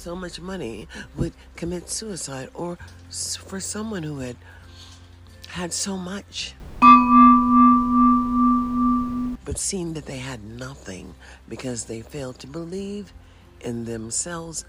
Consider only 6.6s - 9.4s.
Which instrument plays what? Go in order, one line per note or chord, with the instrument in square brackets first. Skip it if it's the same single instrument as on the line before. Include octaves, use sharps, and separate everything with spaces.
[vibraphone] B3 D6